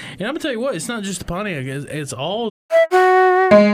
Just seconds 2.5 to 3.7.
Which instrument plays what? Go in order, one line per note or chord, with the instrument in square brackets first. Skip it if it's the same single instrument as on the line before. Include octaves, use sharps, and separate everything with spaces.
[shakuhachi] E5
F#4
[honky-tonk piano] G#3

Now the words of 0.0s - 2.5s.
And I'm going to tell you what, it's not just the Pontiac, it's, it's all